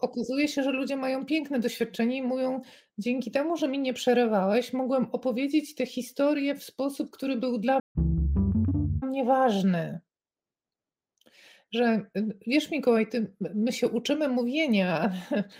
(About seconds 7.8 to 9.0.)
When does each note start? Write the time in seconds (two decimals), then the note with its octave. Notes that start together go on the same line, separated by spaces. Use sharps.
7.97 C#2 E3
8.17 C#2
8.35 F#2 G3
8.55 F#2 A3
8.68 C#4
8.74 D2 D4